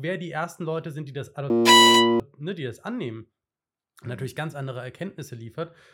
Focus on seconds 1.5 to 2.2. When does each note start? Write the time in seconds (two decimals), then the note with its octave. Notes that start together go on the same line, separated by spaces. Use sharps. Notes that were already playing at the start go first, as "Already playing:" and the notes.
Already playing: A#2
1.66 B5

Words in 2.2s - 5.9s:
ne, die das annehmen natürlich ganz andere Erkenntnisse liefert.